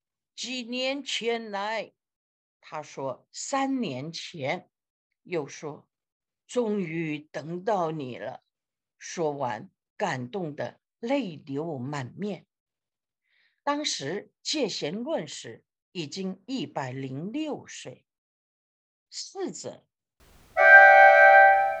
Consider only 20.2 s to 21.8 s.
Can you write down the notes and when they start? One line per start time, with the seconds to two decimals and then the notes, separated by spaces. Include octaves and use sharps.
20.57 D5 E5 F#5 G5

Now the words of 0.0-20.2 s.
：“几年前来？”他说：“三年前。”又说：“终于等到你了。”说完，感动的泪流满面。当时戒贤论时已经一百零六岁，四者